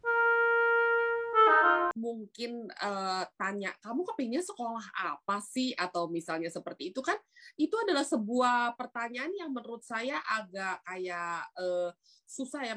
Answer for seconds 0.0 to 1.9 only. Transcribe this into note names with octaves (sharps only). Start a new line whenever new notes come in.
A#4
A4
D#4
F4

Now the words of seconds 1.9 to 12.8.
mungkin uh, tanya kamu kepingin sekolah apa sih? Atau misalnya seperti itu kan itu adalah sebuah pertanyaan yang menurut saya agak kayak uh, susah ya.